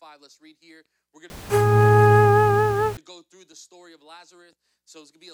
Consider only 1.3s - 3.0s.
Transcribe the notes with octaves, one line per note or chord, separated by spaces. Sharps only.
A2 G#4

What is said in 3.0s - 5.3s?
to go through the story of Lazarus. So it's going to be